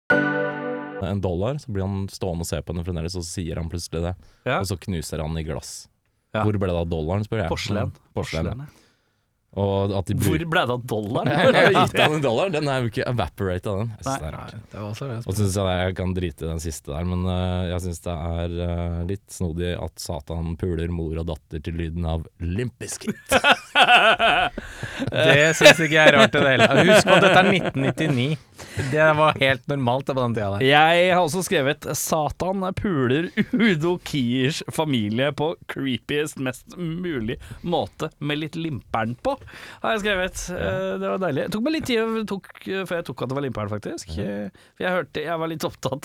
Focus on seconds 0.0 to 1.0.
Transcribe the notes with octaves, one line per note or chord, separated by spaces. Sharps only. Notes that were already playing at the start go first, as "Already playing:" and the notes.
D3 G3 B3 D4 F#6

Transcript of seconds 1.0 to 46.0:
en dollar, så blir han stående og se på henne fremdeles, og så sier han plutselig det. Ja. Og så knuser han i glass. Ja. Hvor ble det av dollaren, spør jeg. Porselen. Porselen. Porselen, ja. Og at de Hvor ble det av dollaren? Jeg har gitt han en dollar, den er jo ikke evaporate av den. Jeg synes Nei. det er rart. Og så syns jeg jeg kan drite i den siste der, men uh, jeg syns det er uh, litt snodig at Satan puler mor og datter til lyden av Limpiskit. Det syns ikke jeg er rart i det hele tatt. Husk på at dette er 1999. Det var helt normalt på den tida der. Jeg har også skrevet 'Satan puler Udo Kiers familie på creepiest, mest mulig måte, med litt limperen på', har jeg skrevet. Eh, Det var deilig. Det tok meg litt tid tok, før jeg tok at det var limperen, faktisk. Eh, For jeg hørte Jeg var litt opptatt